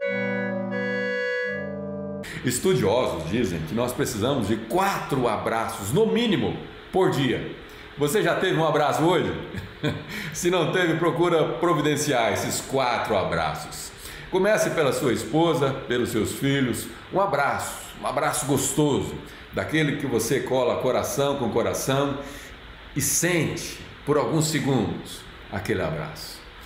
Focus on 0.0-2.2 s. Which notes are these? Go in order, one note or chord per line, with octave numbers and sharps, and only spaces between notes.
A#2 G3 B3 B4 C#5
B4 C#5
F#2 D3 G3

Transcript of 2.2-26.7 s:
Estudiosos dizem que nós precisamos de quatro abraços, no mínimo, por dia. Você já teve um abraço hoje? Se não teve, procura providenciar esses quatro abraços. Comece pela sua esposa, pelos seus filhos. Um abraço um abraço gostoso, daquele que você cola coração com coração e sente por alguns segundos aquele abraço.